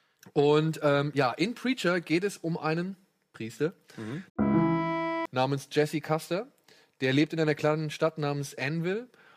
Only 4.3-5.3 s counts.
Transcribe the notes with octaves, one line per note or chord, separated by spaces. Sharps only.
C#2 E4
E3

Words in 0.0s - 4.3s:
Und ähm, ja, in Preacher geht es um einen Priester Mhm.